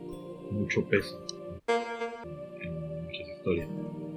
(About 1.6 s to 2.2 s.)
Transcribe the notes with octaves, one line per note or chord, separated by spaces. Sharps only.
A#3
A#3